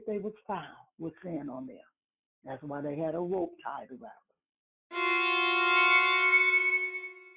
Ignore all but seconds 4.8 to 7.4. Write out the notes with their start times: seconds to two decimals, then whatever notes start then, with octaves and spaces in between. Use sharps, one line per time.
4.93 F4 F#4
5.76 C#7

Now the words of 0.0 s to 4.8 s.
they was found with sin on them, that's why they had a rope tied around them.